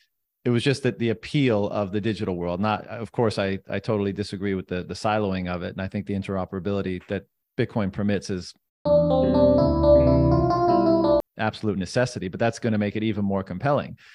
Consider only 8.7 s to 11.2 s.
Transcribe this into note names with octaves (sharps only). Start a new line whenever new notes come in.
E2 D4
C4
B2 G3
D4
D2 E4
D4
C3 E3
E4
B1 F4
F4
B2 G3 E4
E4
D4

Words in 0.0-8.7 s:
it was just that the appeal of the digital world not of course i i totally disagree with the the siloing of it and i think the interoperability that bitcoin permits is